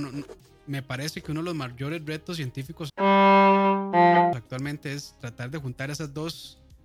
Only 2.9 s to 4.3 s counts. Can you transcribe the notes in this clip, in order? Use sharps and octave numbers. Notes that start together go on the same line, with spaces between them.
G3
F3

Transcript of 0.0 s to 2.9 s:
no- no- me parece que uno de los mayores retos científicos